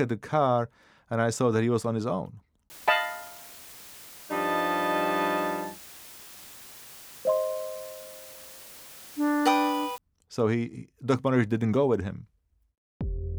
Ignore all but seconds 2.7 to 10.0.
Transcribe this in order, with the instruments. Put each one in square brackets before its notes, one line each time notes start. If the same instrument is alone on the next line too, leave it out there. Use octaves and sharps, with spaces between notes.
[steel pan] D#5 F5 A5 B5
[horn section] G2 F3 G3 D#4 D#5 A5
[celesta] C5 D#5 C6
[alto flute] D4
[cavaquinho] B4 G5 D#6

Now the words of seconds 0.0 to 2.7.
at the car and I saw that he was on his own.